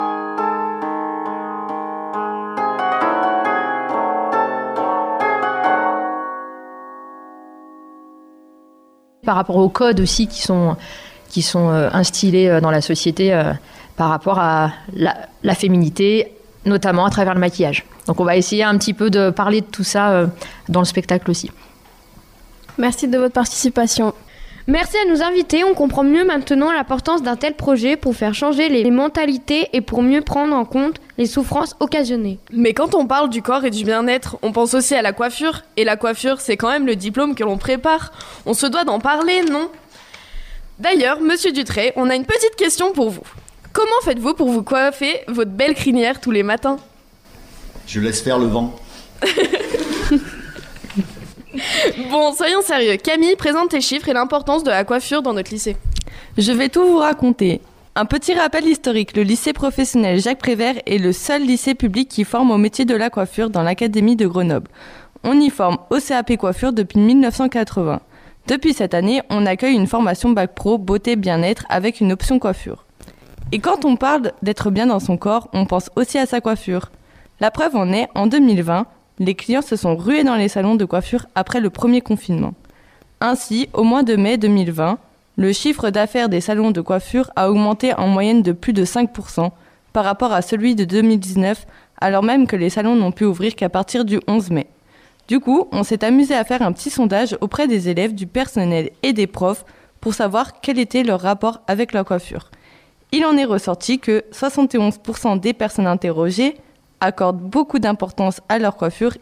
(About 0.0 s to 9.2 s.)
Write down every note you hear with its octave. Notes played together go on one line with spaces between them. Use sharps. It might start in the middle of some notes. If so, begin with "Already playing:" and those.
Already playing: D#3 G#3 G#4 G#5
G#3 A4 A5
D#3
G#3
D#3
G#3
C3 G#4 G#5
F#4 F#5
D#5
D#3 F#3 A3 E4 E5
F#4 F#5
C3 G#4 G#5
D#3 F#3 A3
C3 A4 A5
D#3 F#3 A3
C3 G#4 G#5
F#4 F#5
D#3 F#3 A3 F#4 F#5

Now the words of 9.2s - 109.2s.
par rapport aux codes aussi qui sont, qui sont euh, instillés euh, dans la société euh, par rapport à la, la féminité, notamment à travers le maquillage. Donc on va essayer un petit peu de parler de tout ça dans le spectacle aussi. Merci de votre participation. Merci à nos invités, on comprend mieux maintenant l'importance d'un tel projet pour faire changer les mentalités et pour mieux prendre en compte les souffrances occasionnées. Mais quand on parle du corps et du bien-être, on pense aussi à la coiffure. Et la coiffure, c'est quand même le diplôme que l'on prépare. On se doit d'en parler, non? D'ailleurs, monsieur Dutré, on a une petite question pour vous. Comment faites-vous pour vous coiffer votre belle crinière tous les matins? Je laisse faire le vent. Bon, soyons sérieux. Camille, présente tes chiffres et l'importance de la coiffure dans notre lycée. Je vais tout vous raconter. Un petit rappel historique, le lycée professionnel Jacques Prévert est le seul lycée public qui forme au métier de la coiffure dans l'Académie de Grenoble. On y forme au CAP coiffure depuis 1980. Depuis cette année, on accueille une formation bac pro beauté bien-être avec une option coiffure. Et quand on parle d'être bien dans son corps, on pense aussi à sa coiffure. La preuve en est, en 2020, les clients se sont rués dans les salons de coiffure après le premier confinement. Ainsi, au mois de mai 2020, le chiffre d'affaires des salons de coiffure a augmenté en moyenne de plus de 5% par rapport à celui de 2019, alors même que les salons n'ont pu ouvrir qu'à partir du 11 mai. Du coup, on s'est amusé à faire un petit sondage auprès des élèves, du personnel et des profs pour savoir quel était leur rapport avec la coiffure. Il en est ressorti que 71% des personnes interrogées accordent beaucoup d'importance à leur coiffure